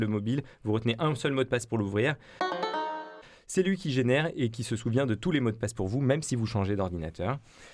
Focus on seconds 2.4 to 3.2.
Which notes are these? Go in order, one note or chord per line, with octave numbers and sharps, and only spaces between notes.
F#4
F3
A4
D#4